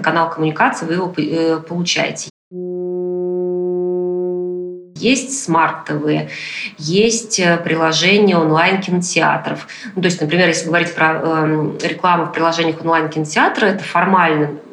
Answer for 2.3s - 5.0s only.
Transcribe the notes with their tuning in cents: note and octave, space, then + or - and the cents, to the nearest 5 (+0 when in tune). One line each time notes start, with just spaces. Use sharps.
F3 +45